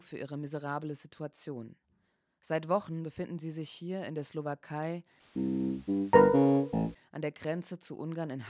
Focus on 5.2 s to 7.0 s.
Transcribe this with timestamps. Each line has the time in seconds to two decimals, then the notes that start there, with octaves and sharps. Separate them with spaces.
5.35 C2
5.88 G2
6.13 G1 A#4 B4 A#5
6.33 C#3
6.72 A1